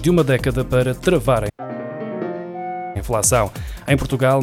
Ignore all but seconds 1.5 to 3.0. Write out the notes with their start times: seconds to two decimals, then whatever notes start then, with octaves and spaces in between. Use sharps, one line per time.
1.59 C3 F#5
1.63 D#5
1.70 A#2
1.80 A#2
1.90 D#3
2.00 A3
2.11 F#3
2.22 F3
2.53 F#5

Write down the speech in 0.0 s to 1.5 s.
de uma década para travar a